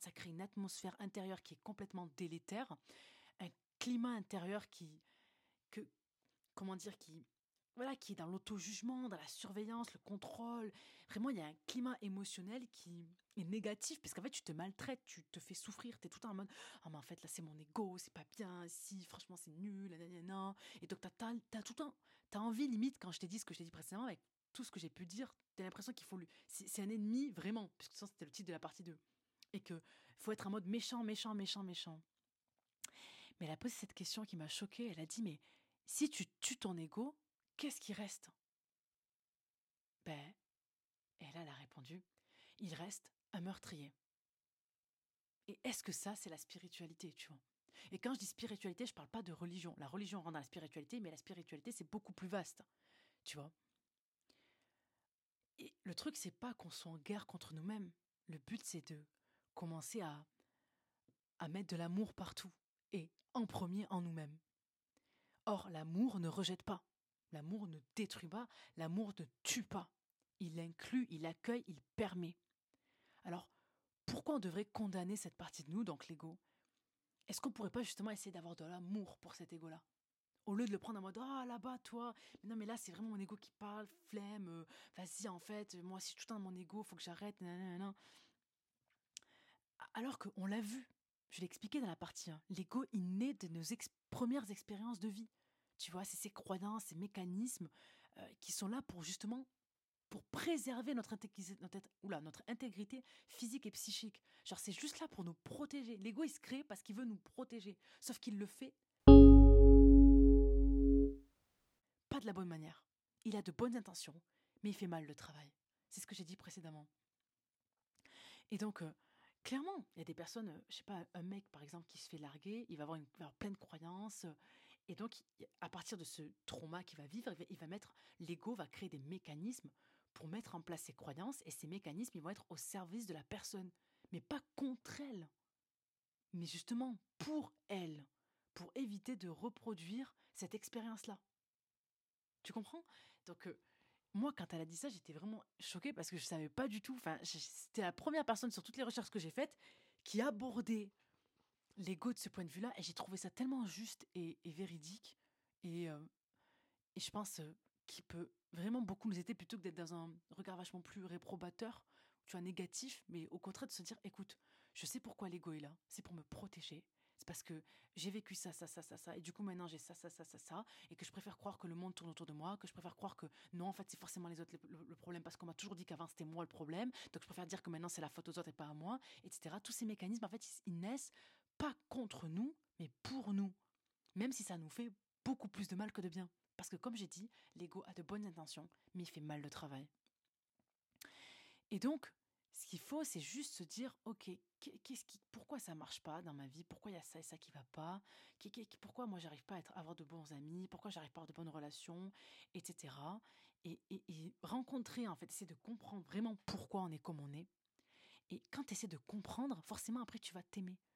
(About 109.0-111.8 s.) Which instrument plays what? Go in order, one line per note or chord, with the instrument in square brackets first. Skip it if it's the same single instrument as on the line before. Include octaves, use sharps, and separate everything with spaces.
[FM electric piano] G1 C#4 G#4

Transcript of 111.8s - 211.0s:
pas de la bonne manière. Il a de bonnes intentions, mais il fait mal le travail. C'est ce que j'ai dit précédemment. Et donc, euh, clairement, il y a des personnes, euh, je sais pas, un mec par exemple qui se fait larguer, il va avoir, une, il va avoir plein de croyances, et donc, à partir de ce trauma qu'il va vivre, il va mettre, l'ego va créer des mécanismes pour mettre en place ses croyances, et ces mécanismes, ils vont être au service de la personne, mais pas contre elle, mais justement pour elle, pour éviter de reproduire cette expérience-là. Tu comprends? Donc, euh, moi, quand elle a dit ça, j'étais vraiment choquée parce que je ne savais pas du tout. Enfin, c'était la première personne sur toutes les recherches que j'ai faites qui abordait l'ego de ce point de vue-là, et j'ai trouvé ça tellement juste et, véridique, et, euh, et je pense euh, qu'il peut vraiment beaucoup nous aider plutôt que d'être dans un regard vachement plus réprobateur, tu vois, négatif, mais au contraire de se dire, écoute, je sais pourquoi l'ego est là, c'est pour me protéger, c'est parce que j'ai vécu ça, ça, ça, ça, ça, et du coup maintenant j'ai ça, ça, ça, ça, ça, et que je préfère croire que le monde tourne autour de moi, que je préfère croire que non, en fait c'est forcément les autres le, problème, parce qu'on m'a toujours dit qu'avant c'était moi le problème, donc je préfère dire que maintenant c'est la faute aux autres et pas à moi, etc. Tous ces mécanismes, en fait, ils naissent pas contre nous, mais pour nous. Même si ça nous fait beaucoup plus de mal que de bien. Parce que comme j'ai dit, l'ego a de bonnes intentions, mais il fait mal le travail. Et donc, ce qu'il faut, c'est juste se dire, ok, qu'est-ce qui, pourquoi ça marche pas dans ma vie? Pourquoi il y a ça et ça qui va pas? Pourquoi moi j'arrive pas à, avoir de bons amis? Pourquoi j'arrive pas à avoir de bonnes relations, etc. Et, et rencontrer en fait, essayer de comprendre vraiment pourquoi on est comme on est. Et quand tu essaies de comprendre, forcément après tu vas t'aimer.